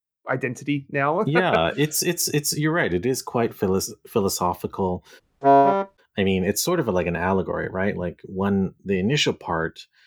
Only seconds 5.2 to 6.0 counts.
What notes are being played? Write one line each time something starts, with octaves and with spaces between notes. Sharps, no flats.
C#3
G3